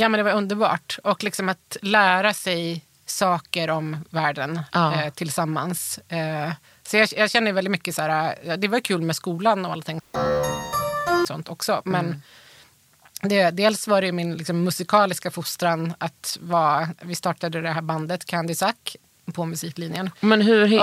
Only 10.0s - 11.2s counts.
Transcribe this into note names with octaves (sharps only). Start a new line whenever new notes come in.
D2
A#5
D5
F4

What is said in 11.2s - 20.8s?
sånt också. Men Mm. det, dels var det min liksom, musikaliska fostran att vara, vi startade det här bandet Candy Sack på musiklinjen. Men hur...